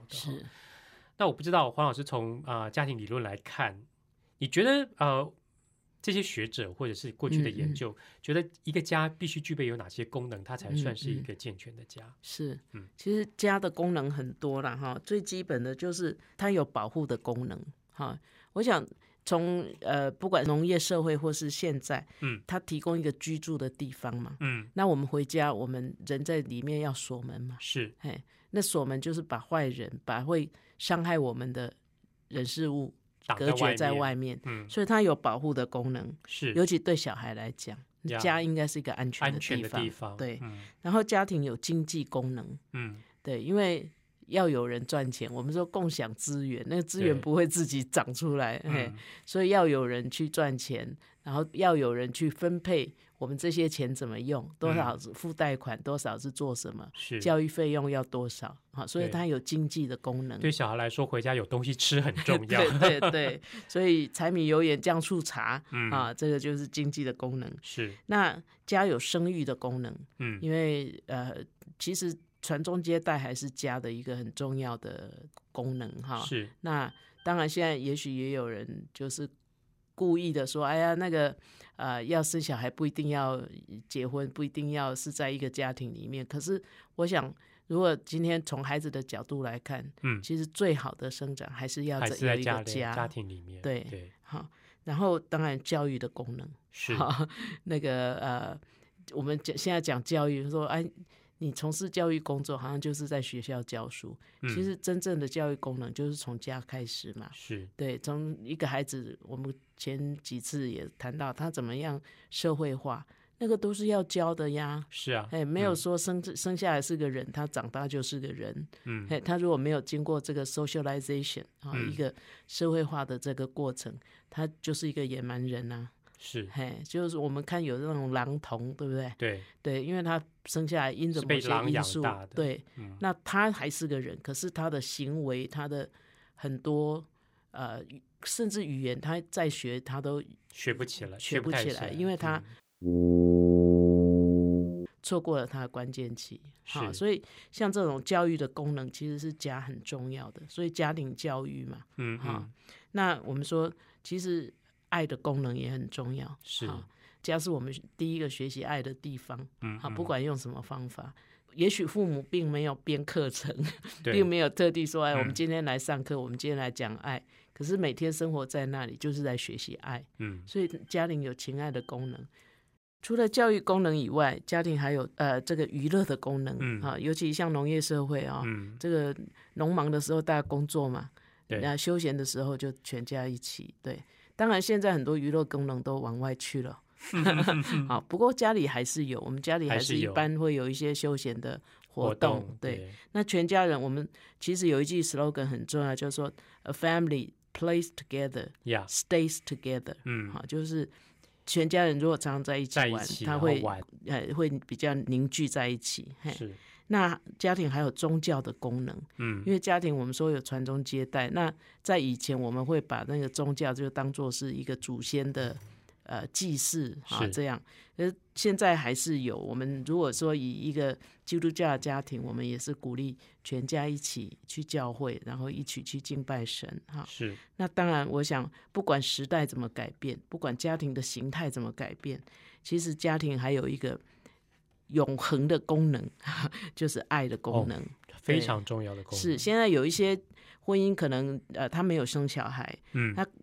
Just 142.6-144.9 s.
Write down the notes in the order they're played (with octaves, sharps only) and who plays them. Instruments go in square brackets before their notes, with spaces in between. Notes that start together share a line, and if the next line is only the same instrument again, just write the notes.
[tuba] F2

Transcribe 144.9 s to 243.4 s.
错过了他的关键期。好，是所以像这种教育的功能，其实是家很重要的，所以家庭教育嘛。嗯好嗯那我们说，其实爱的功能也很重要。是好家是我们第一个学习爱的地方。嗯好不管用什么方法，也许父母并没有编课程，对并没有特地说，哎，嗯我们今天来上课，我们今天来讲爱。可是每天生活在那里，就是在学习爱。嗯所以家庭有情爱的功能。除了教育功能以外，家庭还有呃这个娱乐的功能嗯啊，尤其像农业社会啊，嗯这个农忙的时候大家工作嘛，对那休闲的时候就全家一起。对，当然现在很多娱乐功能都往外去了。好，不过家里还是有，我们家里还是一般会有一些休闲的活活动。动对，那全家人，我们 其实有一句 slogan 很重要，就是说 “a family plays together, 呀 stays together”。嗯好，就是全家人如果常常在一起玩，起他会玩呃会比较凝聚在一起。嘿，是那家庭还有宗教的功能，嗯因为家庭我们说有传宗接代，那在以前我们会把那个宗教就当做是一个祖先的。呃，祭祀啊，这样，呃，现在还是有。我们如果说以一个基督教的家庭，我们也是鼓励全家一起去教会，然后一起去敬拜神哈。是那当然，我想不管时代怎么改变，不管家庭的形态怎么改变，其实家庭还有一个永恒的功能，就是爱的功能。非常重要的功能是现在有一些婚姻可能呃，他没有生小孩，嗯他